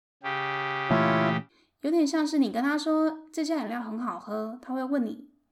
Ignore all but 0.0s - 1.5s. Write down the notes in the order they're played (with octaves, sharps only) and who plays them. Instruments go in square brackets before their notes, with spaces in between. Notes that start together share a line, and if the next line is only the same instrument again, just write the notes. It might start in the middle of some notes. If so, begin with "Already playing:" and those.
[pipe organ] C#3 G4
[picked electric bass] A#2 E3 A3 [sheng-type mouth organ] E4 F4 C#5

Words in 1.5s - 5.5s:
有点像是你跟他说这家饮料很好喝，他会问你，